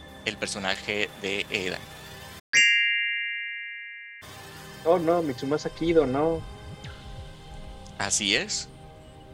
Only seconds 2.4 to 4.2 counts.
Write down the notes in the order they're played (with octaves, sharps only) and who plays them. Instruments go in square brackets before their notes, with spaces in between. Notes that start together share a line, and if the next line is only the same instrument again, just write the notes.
[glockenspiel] G#6 A#6 C7 D7 E7 F7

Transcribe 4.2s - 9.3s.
Oh no, Mitsumasa Kido, no. Así es.